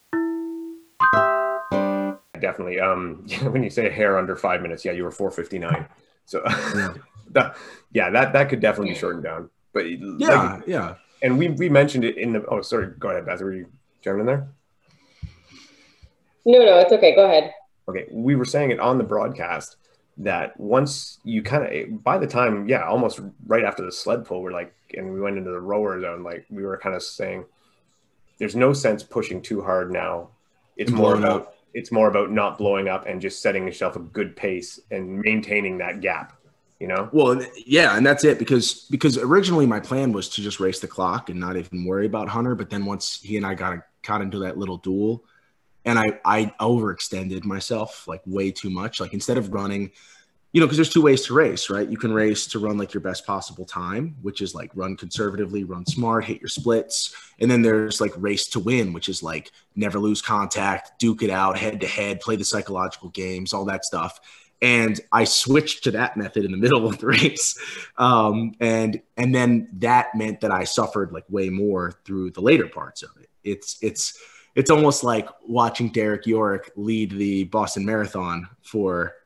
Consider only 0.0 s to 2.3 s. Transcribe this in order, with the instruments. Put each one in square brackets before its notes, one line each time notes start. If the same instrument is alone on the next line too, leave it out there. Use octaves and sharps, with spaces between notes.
[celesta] E4
C6 D#6 G6
[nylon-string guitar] G4 E5
G3 D4 C5